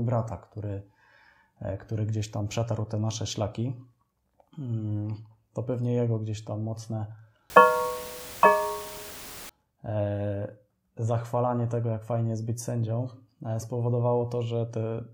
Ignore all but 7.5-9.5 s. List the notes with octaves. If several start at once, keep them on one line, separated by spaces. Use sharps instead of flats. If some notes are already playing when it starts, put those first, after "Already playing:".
B4 D#5 A#5 C#6
G#4 D#5 A#5 C#6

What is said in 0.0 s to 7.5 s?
brata, który, e, który gdzieś tam przetarł te nasze szlaki. Mm, to pewnie jego gdzieś tam mocne